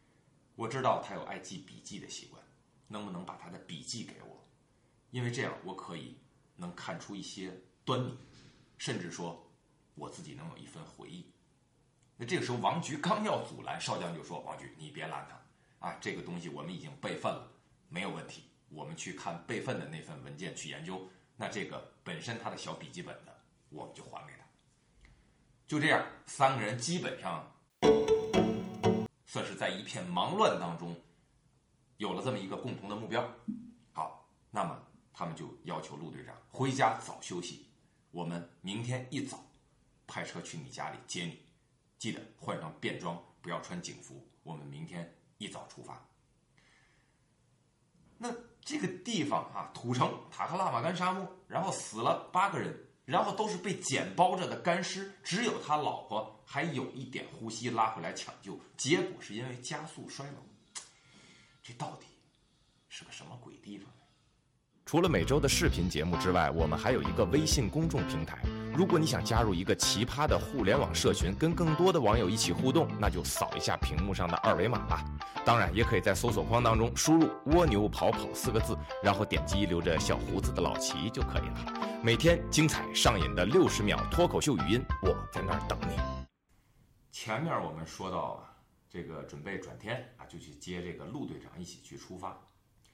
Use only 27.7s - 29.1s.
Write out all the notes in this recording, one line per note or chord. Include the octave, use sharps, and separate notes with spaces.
D2 D3 A3 C#4 B4
A4
B1 A2 F#3 E4
A2 F#3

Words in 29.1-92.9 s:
算是在一片忙乱当中。”有了这么一个共同的目标，好，那么他们就要求陆队长回家早休息。我们明天一早派车去你家里接你，记得换上便装，不要穿警服。我们明天一早出发。那这个地方啊，土城塔克拉玛干沙漠，然后死了八个人，然后都是被茧包着的干尸，只有他老婆还有一点呼吸，拉回来抢救，结果是因为加速衰老。这到底是个什么鬼地方呢？除了每周的视频节目之外，我们还有一个微信公众平台。如果你想加入一个奇葩的互联网社群，跟更多的网友一起互动，那就扫一下屏幕上的二维码吧。当然，也可以在搜索框当中输入“蜗牛跑跑”四个字，然后点击留着小胡子的老齐就可以了。每天精彩上瘾的六十秒脱口秀语音，我在那儿等你。前面我们说到啊。这个准备转天啊，就去接这个陆队长一起去出发。